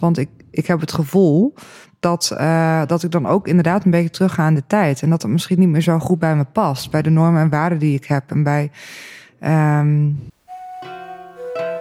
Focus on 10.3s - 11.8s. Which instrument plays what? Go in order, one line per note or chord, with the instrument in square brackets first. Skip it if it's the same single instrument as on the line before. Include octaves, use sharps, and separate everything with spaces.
[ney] F#5
[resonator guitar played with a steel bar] F3 F#4
[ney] B4
[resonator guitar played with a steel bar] F3 E5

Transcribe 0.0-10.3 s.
want ik, ik heb het gevoel dat, eh, dat ik dan ook inderdaad een beetje terug ga aan de tijd en dat het misschien niet meer zo goed bij me past, bij de normen en waarden die ik heb en bij ehm,